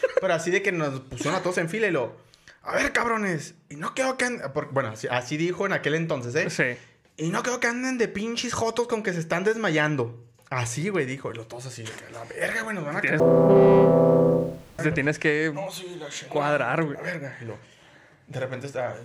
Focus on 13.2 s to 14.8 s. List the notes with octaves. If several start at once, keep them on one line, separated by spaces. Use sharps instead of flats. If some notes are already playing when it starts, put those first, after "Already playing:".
Already playing: E2 C3 E3
G3